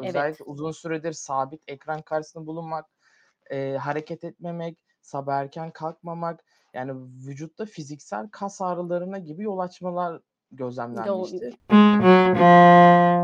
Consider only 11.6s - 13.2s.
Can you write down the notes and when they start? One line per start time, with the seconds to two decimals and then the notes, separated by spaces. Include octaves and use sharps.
11.71 G#3
12.03 F#3
12.36 F3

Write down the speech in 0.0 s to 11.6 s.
Evet. Özellikle uzun süredir sabit ekran karşısında bulunmak, eee, hareket etmemek, sabah erken kalkmamak, yani vücutta fiziksel kas ağrılarına gibi yol açmalar gözlemlenmişti.